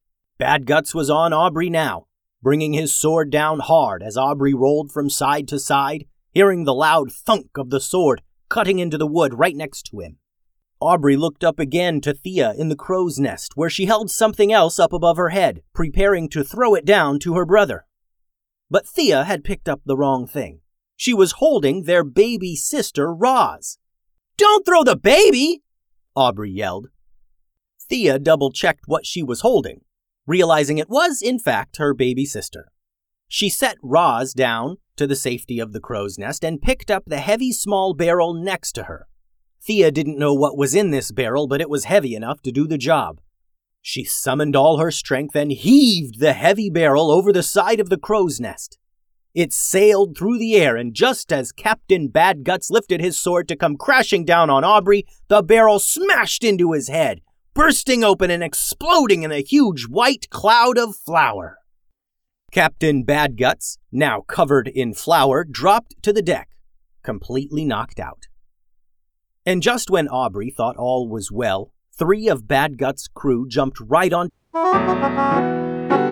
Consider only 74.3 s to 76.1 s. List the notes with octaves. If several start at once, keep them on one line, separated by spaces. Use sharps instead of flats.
E4
F#4
E2 B2 F#3 A3 G4
F#4
C#4
C#4
E3 B3 F#4
D3 G3 B3 C#4 F#4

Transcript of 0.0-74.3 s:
Badguts was on Aubrey now, bringing his sword down hard as Aubrey rolled from side to side, hearing the loud thunk of the sword cutting into the wood right next to him. Aubrey looked up again to Thea in the crow's nest, where she held something else up above her head, preparing to throw it down to her brother. But Thea had picked up the wrong thing. She was holding their baby sister, Roz. Don't throw the baby! Aubrey yelled. Thea double checked what she was holding, realizing it was, in fact, her baby sister. She set Roz down to the safety of the crow's nest and picked up the heavy small barrel next to her. Thea didn't know what was in this barrel, but it was heavy enough to do the job. She summoned all her strength and heaved the heavy barrel over the side of the crow's nest. It sailed through the air, and just as Captain Badguts lifted his sword to come crashing down on Aubrey, the barrel smashed into his head, bursting open and exploding in a huge white cloud of flour. Captain Badguts, now covered in flour, dropped to the deck, completely knocked out. And just when Aubrey thought all was well, three of Badguts' crew jumped right on